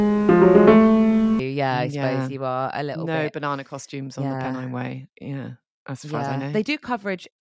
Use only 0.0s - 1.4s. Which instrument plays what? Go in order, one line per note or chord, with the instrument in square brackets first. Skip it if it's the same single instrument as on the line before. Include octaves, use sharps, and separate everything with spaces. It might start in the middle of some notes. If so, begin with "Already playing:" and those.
Already playing: [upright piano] G#3
F3
F#3
G#3
A3